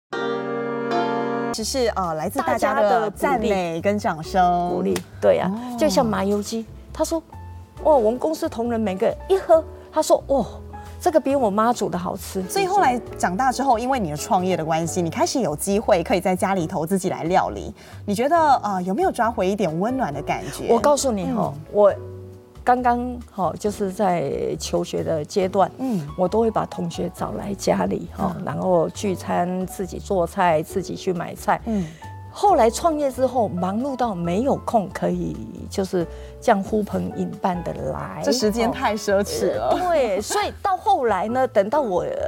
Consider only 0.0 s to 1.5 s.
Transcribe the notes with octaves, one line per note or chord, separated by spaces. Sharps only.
C#3 G3 A#3 G4 A#4
F4 A4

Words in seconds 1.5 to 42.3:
其实是呃，来自大家的赞美跟掌声鼓励。对呀，就像麻油鸡，他说：“哦，我们公司同仁每个人一喝，他说哦，这个比我妈煮的好吃。”所以后来长大之后，因为你的创业的关系，你开始有机会可以在家里头自己来料理。你觉得啊，有没有抓回一点温暖的感觉？我告诉你哦，我。刚刚好，就是在求学的阶段，嗯，我都会把同学找来家里哈，然后聚餐，自己做菜，自己去买菜，嗯。后来创业之后，忙碌到没有空可以就是这样呼朋引伴的来，这时间太奢侈了。对， 所以到后来呢，等到我